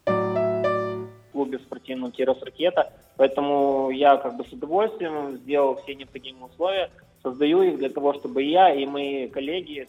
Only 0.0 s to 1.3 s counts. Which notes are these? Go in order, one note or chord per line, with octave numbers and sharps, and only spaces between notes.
A2 F#3 D5
E5
D5